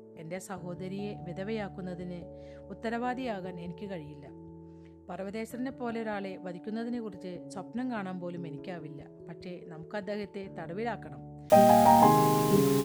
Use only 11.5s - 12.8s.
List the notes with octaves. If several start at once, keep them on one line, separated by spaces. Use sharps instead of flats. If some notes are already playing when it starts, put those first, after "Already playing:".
A#2 G3 D#5 G5
F5 G#5
G5 A#5
C3 D#3 G#3 G#5 C6
C#3 G3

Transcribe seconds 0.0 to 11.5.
എന്റെ സഹോദരിയെ വിധവയാക്കുന്നതിന് ഉത്തരവാദിയാകാൻ എനിക്ക് കഴിയില്ല. പർവതേശ്വരനെ പോലെ ഒരാളെ വധിക്കുന്നതിനെക്കുറിച്ച് സ്വപ്നം കാണാൻ പോലും എനിക്കാവില്ല. പക്ഷേ നമുക്ക് അദ്ദേഹത്തെ തടവിലാക്കണം.